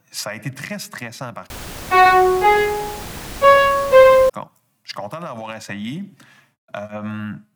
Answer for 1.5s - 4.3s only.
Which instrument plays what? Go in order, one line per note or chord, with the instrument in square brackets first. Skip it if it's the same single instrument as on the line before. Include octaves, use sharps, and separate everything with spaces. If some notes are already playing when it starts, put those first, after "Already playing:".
[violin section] F#4
G#4
C#5
C5